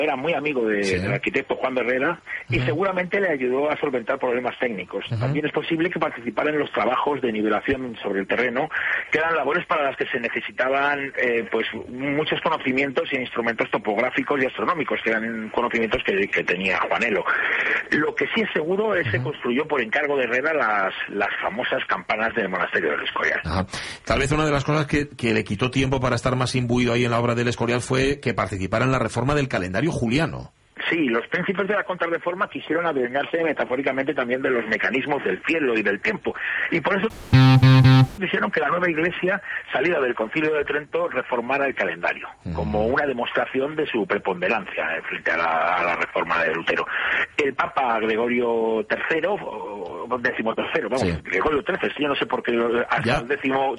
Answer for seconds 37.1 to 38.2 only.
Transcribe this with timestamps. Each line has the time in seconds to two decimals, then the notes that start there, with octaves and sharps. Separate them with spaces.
37.33 C3
37.63 C3
37.84 C3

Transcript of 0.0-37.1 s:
era muy amigo del arquitecto Juan de Herrera y seguramente le ayudó a solventar problemas técnicos. También es posible que participara en los trabajos de nivelación sobre el terreno, que eran labores para las que se necesitaban eh, pues muchos conocimientos y instrumentos topográficos y astronómicos, que eran conocimientos que, tenía Juanelo. Lo que sí es seguro es que se construyó por encargo de Herrera las, las famosas campanas del monasterio del Escorial. Tal vez una de las cosas que, que le quitó tiempo para estar más imbuido ahí en la obra del Escorial fue que participara en la reforma del calendario juliano. Sí, los príncipes de la contrarreforma quisieron adueñarse metafóricamente también de los mecanismos del cielo y del tiempo. Y por eso